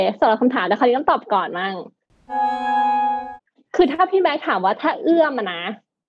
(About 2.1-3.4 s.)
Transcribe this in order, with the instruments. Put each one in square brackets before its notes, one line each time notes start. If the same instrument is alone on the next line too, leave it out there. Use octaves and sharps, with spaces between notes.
[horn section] B3 C4 G#5